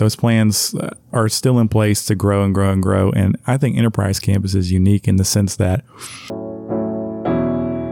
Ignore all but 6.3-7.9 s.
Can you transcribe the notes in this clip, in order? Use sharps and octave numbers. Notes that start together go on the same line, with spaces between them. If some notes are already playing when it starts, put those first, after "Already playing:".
Already playing: A2 F#3 A3 C#4 E4
A2 F#3 A3 C#4 E4
E2 B2 F#3 C#4 E4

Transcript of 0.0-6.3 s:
Those plans uh, are still in place to grow and grow and grow. And I think enterprise campus is unique in the sense that